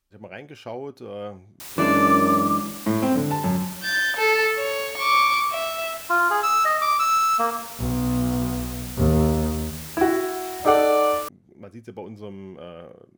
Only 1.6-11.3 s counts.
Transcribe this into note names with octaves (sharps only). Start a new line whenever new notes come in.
F#2 E3 G#3 D4 D5 D6
A2
C4
D3
A5
F#2
G6 A6
A4
C#5
C#6 D6
E5
F4
G#4
E6
D#5
D6
E6
A#3
B1
D#2
E4 F#4
D#4 A4 D5 F#5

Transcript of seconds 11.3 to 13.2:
man sieht ja bei unserem äh,